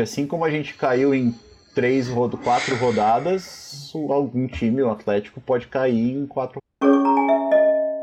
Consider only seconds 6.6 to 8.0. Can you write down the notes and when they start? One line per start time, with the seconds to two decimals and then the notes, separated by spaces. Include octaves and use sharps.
6.81 C#4 G#4 C#5 C#6
6.93 C#6
7.05 A#5
7.17 G#5
7.29 E5
7.52 D#5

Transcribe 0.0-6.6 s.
Assim como a gente caiu em três, quatro rodadas, algum time, o Atlético, pode cair em quatro